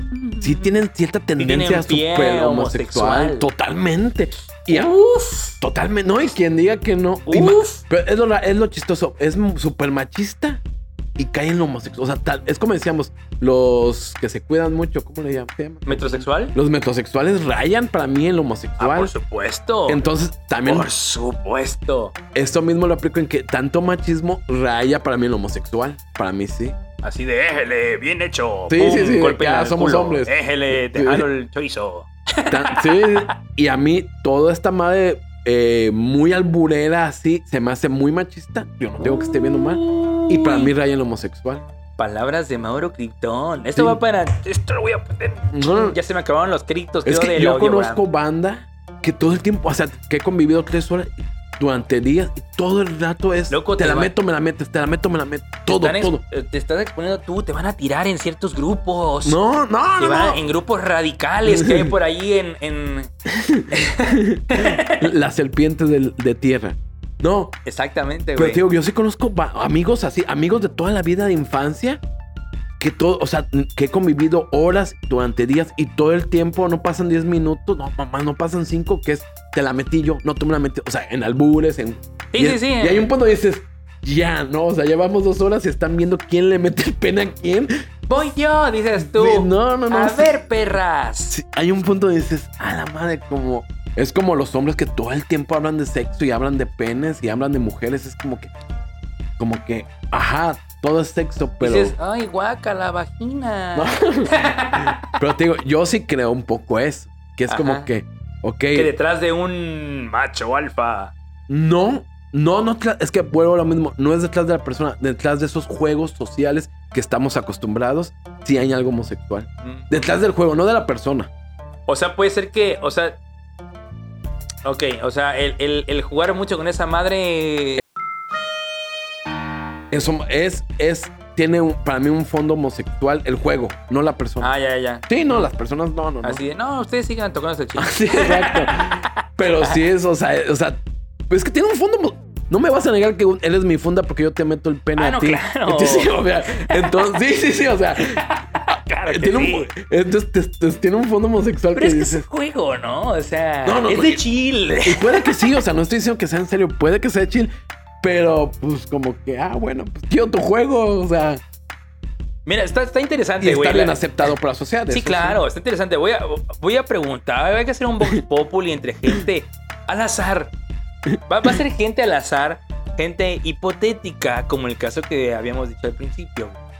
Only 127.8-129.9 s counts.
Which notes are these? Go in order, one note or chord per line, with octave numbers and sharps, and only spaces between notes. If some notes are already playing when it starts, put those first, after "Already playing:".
E6 C7
D#5 D#6 F6 A#6
D#2 D#4 A5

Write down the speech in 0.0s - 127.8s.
sí tienen cierta tendencia súper homosexual. Totalmente. Y a- Uf, totalmente, no, y quien diga que no. uf. pero es lo, es lo chistoso, es súper machista y cae en lo homosexual. O sea, tal, es como decíamos, los que se cuidan mucho, ¿cómo le llaman? ¿Se llama? ¿Metrosexual? Los metrosexuales rayan para mí en lo Ah, homosexual. por supuesto. Entonces, también por supuesto. Esto mismo lo aplico en que tanto machismo raya para mí en lo homosexual. Para mí sí. Así de éjele, bien hecho. Sí, sí, sí, golpe en ah, somos culo. hombres. Éjele, te Sí. jalo el chorizo. Tan- sí, y a mí toda esta madre eh, muy alburera así se me hace muy machista. Yo no digo que esté viendo mal. Y para mí lo homosexual. Palabras de Mauro Krypton. Esto Sí. va para. Esto lo voy a poner. No, no, Ya se me acabaron los criptos. es creo, que yo conozco banda que todo el tiempo, o sea, que he convivido tres horas durante días y todo el rato es Loco, te te la va- meto, me la metes, te la meto, me la meto. Todo, todo. eh, Te estás exponiendo tú, te van a tirar en ciertos grupos. No, no, Te no, van no. en grupos radicales que hay por ahí en. en- Las serpientes del- de tierra. No, Exactamente, pero güey. te digo, yo sí conozco amigos así, amigos de toda la vida de infancia, que todo, o sea, que he convivido horas durante días y todo el tiempo no pasan 10 minutos, no, mamá, no pasan 5, que es, te la metí yo, no tú me la metí, o sea, en albures, en... Sí, y, sí, sí. Y hay un punto donde dices, ya, no, o sea, llevamos dos horas y están viendo quién le mete el pene a quién. Voy yo, dices tú. No, no, no. A sí. ver, perras. Sí, hay un punto donde dices, a la madre, como... Es como los hombres que todo el tiempo hablan de sexo y hablan de penes y hablan de mujeres. Es como que... Como que... Ajá, todo es sexo, pero... Dices, ay, guaca, la vagina. No. pero te digo, yo sí creo un poco eso. Que es como que... Ok, Que detrás de un macho alfa. no... No, no, es que vuelvo a lo mismo. No es detrás de la persona, detrás de esos juegos sociales que estamos acostumbrados, si hay algo homosexual. Mm. Detrás del juego, no de la persona. O sea, puede ser que, o sea. Ok, o sea, el, el- el jugar mucho con esa madre.